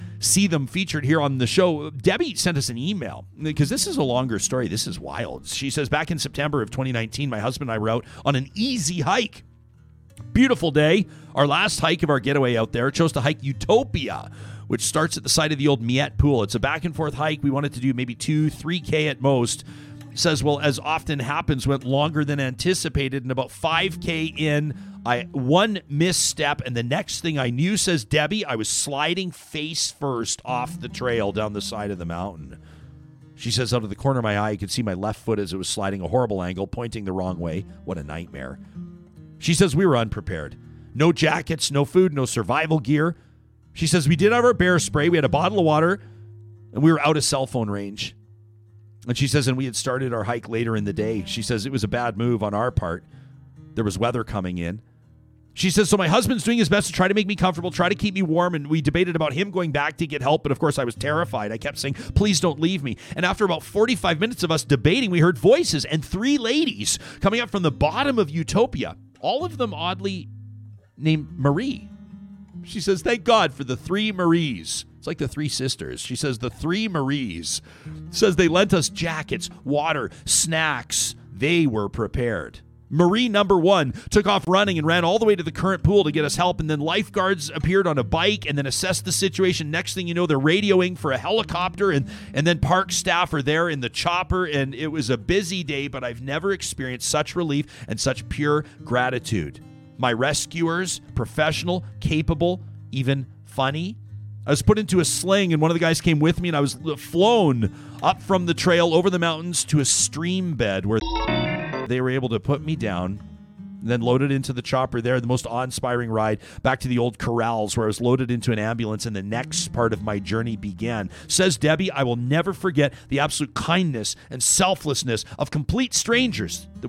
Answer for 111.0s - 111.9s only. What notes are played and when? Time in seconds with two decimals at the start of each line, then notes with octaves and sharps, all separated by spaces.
111.01 F#1 E4 A#5
111.16 A4 C#5
111.28 B2 F#3 A3 D4 D#4 F4
111.46 D3 F3
111.59 D#3
111.73 C3 A3 D5